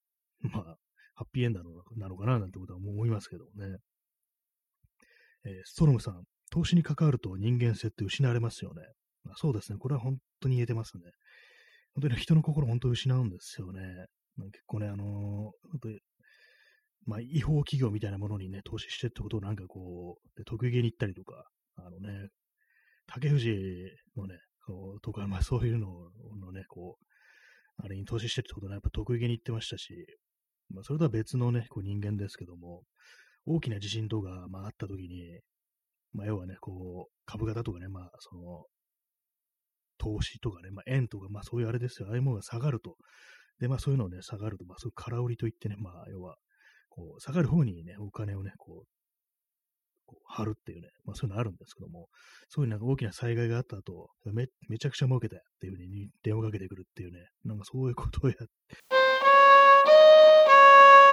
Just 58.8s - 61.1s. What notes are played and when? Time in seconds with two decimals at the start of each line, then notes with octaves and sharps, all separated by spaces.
58.92 C5
59.23 C#5
59.86 D#5
60.49 C#5